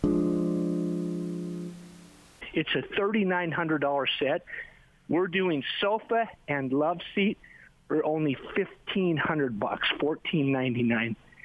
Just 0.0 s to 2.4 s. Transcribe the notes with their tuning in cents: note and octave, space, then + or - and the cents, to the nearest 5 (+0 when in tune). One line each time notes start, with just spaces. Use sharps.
F3 +0 G#3 +0 D4 +0